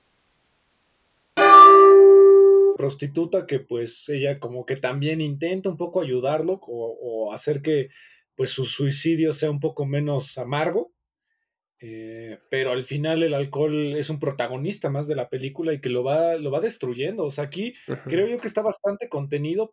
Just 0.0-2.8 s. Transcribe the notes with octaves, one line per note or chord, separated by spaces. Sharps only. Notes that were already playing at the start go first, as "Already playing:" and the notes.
E4 G4 D5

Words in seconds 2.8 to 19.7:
prostituta que pues ella como que también intenta un poco ayudarlo o, o hacer que pues su suicidio sea un poco menos amargo. Eh, pero al final el alcohol es un protagonista más de la película y que lo va, lo va destruyendo. O sea, aquí creo yo que está bastante contenido,